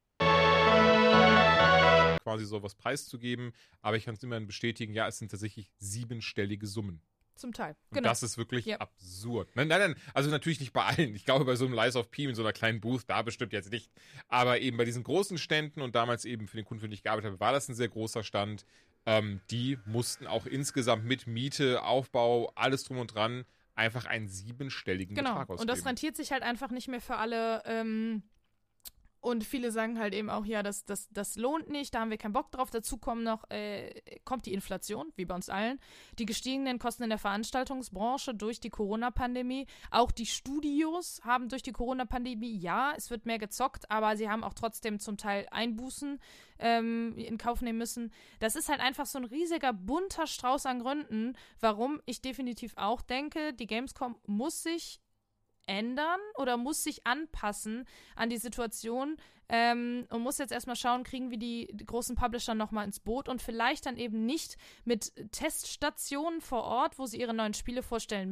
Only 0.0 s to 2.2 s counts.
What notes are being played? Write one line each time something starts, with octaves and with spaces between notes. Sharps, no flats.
E2 A4 C#5
A3 B4 E5
E2 C#5 F#5
E5 A5
E2 C#5 F#5
B4 E5